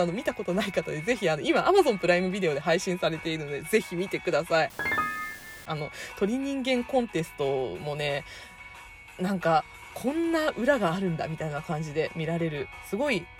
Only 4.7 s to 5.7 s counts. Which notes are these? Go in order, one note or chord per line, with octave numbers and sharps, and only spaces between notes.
G#6
C7
A6
D#6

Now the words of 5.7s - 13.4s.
あの、鳥人間コンテストもね、なんか、こんな裏があるんだ、みたいな感じで見られる、すごい